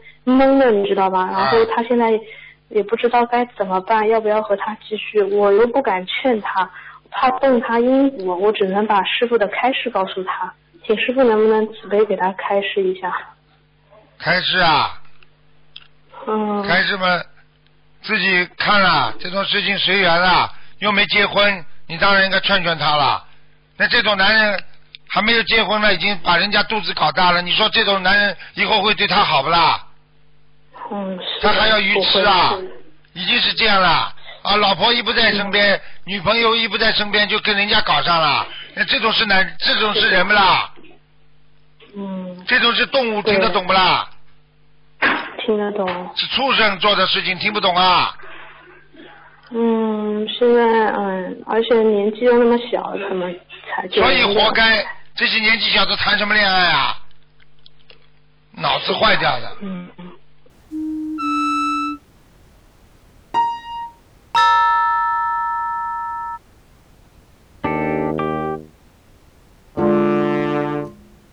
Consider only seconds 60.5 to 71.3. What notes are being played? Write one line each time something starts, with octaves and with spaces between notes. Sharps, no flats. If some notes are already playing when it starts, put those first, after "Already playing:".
D#4
D4 E6
A#5
A#5 E6 A6
D#2 D4 G4 A4
G4 D6
D3 G#3 F4 D5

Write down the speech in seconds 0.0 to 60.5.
懵了，你知道吧？然后她现在也不知道该怎么办，要不要和他继续？我又不敢劝他，怕动他因果，我只能把师傅的开示告诉他，请师傅能不能慈悲给他开示一下？开示啊，嗯，开始嘛，自己看了这种事情随缘了，又没结婚，你当然应该劝劝他了。那这种男人还没有结婚呢，已经把人家肚子搞大了，你说这种男人以后会对他好不啦？嗯，他还要鱼吃啊已经是这样了啊！老婆一不在身边，女朋友一不在身边，就跟人家搞上了。那这种是男，这种是人不啦？嗯，这种是动物，听得懂不啦？听得懂。是畜生做的事情，听不懂啊？嗯，现在嗯，而且年纪又那么小，他们才结所以活该，这些年纪小的谈什么恋爱啊？脑子坏掉的，嗯嗯